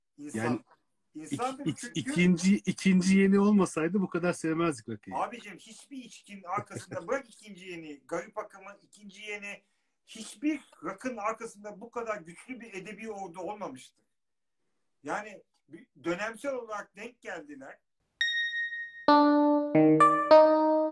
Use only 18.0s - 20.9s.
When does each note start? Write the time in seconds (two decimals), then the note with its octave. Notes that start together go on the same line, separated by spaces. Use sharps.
18.21 A#6
19.08 D4
19.75 D#3
20.00 D5
20.31 D#4